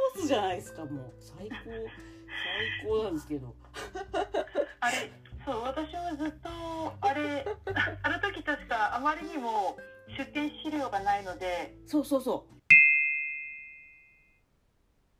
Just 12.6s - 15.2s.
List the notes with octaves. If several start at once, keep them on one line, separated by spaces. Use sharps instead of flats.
C7 D#7 E7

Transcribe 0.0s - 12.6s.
オスじゃないですかもう。最高最高なんですけど。あれそう私はずっとあれあの時確かあまりにも出展資料がないのでそうそうそう。